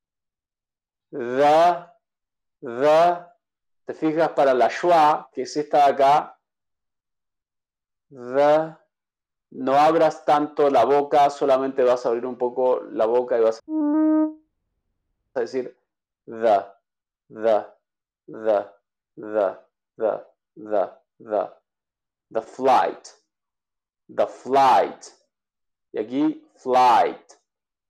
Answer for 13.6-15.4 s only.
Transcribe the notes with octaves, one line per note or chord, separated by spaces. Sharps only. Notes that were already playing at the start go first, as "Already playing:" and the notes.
D#4
D4
D#4